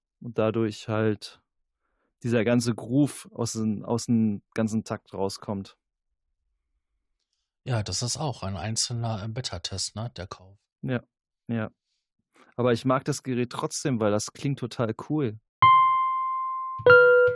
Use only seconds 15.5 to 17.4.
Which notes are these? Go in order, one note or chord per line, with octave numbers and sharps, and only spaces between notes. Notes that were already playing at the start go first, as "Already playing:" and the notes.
C6
B4 F6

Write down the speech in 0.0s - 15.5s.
Und dadurch halt dieser ganze Groove aus dem, aus dem ganzen Takt rauskommt. Ja, das ist auch ein einzelner äh, Beta-Test, ne, der Kauf. Ja, ja. Aber ich mag das Gerät trotzdem, weil das klingt total cool.